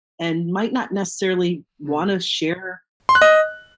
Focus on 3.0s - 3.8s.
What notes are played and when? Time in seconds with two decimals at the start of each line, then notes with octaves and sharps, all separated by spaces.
3.09 C6
3.15 F#6
3.22 D#5